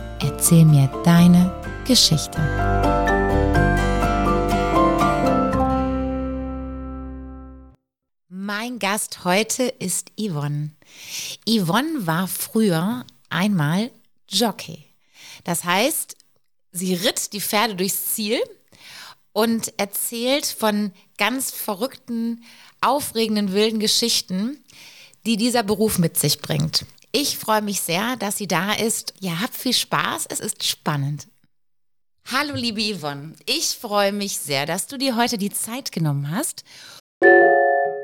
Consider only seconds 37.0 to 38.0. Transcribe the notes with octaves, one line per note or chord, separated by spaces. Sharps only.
F4 G4 A4 C#5 F#5 A6
G#4 F5